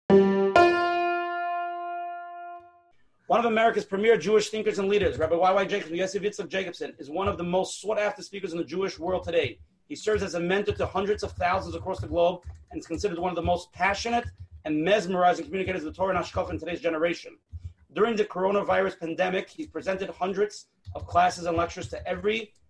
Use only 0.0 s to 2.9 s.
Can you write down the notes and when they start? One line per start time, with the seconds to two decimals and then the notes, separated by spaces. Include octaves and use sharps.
0.10 G3
0.56 F4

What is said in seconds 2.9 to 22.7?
One of America's premier Jewish thinkers and leaders, Rabbi Y.Y. Jacobson, Yosef Yitzchak Jacobson, is one of the most sought-after speakers in the Jewish world today. He serves as a mentor to hundreds of thousands across the globe and is considered one of the most passionate and mesmerizing communicators of the Torah and Hashkafa in today's generation. During the coronavirus pandemic, he's presented hundreds of classes and lectures to every